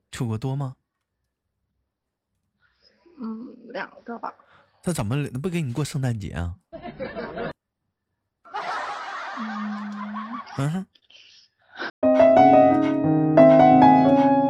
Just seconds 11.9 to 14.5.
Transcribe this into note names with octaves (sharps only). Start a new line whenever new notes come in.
C4 D#5
E5
C#3 F#5
D#5
D#4
D#3
C4 E5
F#5
C3
G#5
C#4